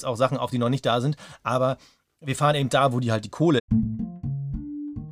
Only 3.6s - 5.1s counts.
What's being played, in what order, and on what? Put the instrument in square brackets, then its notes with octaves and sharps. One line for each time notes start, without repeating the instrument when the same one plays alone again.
[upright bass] A2
A2
F3
C#3
D4
D#3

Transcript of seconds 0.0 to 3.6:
auch Sachen auf, die noch nicht da sind, aber wir fahren eben da, wo die halt die Kohle